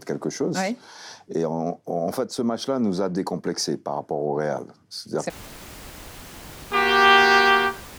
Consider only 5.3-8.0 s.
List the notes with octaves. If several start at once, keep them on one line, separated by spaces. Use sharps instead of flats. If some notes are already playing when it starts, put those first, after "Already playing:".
A#3 F#4 G4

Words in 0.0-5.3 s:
de quelque chose. Oui. Et on- on- en fait, ce match-là nous a décomplexés par rapport au Real. C'est que,